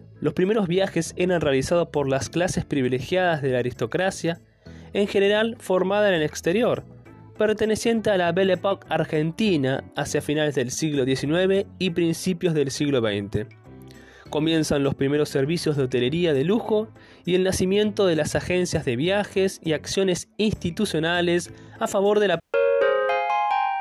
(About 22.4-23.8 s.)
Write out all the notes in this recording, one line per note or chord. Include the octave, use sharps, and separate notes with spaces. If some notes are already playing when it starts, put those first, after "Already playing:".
A#4 C#5
G#4 C5
F5 G#5
G#5 C6
G5 A#5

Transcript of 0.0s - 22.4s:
los primeros viajes eran realizados por las clases privilegiadas de la aristocracia, en general formada en el exterior, perteneciente a la Belle Époque argentina hacia finales del siglo XIX y principios del siglo XX, Comienzan los primeros servicios de hotelería de lujo y el nacimiento de las agencias de viajes y acciones institucionales a favor de la